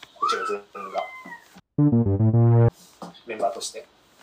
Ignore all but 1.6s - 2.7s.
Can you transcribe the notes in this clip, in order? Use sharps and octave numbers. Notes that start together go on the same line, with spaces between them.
D3
A#2
G2
A2
A#2